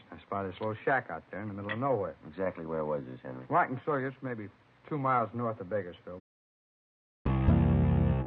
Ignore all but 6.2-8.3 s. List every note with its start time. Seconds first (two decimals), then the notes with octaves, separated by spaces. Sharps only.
7.26 C2
7.48 F2 E3 A#3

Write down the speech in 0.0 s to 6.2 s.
I spotted this little shack out there in the middle of nowhere. Exactly where was this, Henry? Well, I can show you. It's maybe two miles north of Bakersfield.